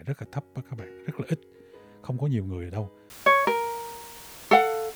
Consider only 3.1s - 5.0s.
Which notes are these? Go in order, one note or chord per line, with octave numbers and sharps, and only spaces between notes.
C#5
A#4
A4 F5 F#5